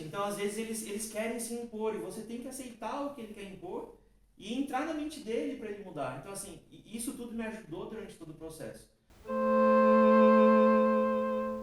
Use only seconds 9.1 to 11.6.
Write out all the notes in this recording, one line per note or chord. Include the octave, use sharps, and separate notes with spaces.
A3 C5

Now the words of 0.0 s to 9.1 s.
Então, às vezes, eles, eles querem se impor e você tem que aceitar o que ele quer impor e entrar na mente dele para ele mudar. Então, assim, isso tudo me ajudou durante todo o processo.